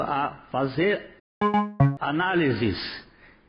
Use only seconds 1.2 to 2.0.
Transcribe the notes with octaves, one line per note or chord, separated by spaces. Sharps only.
G#3
G#3
C#3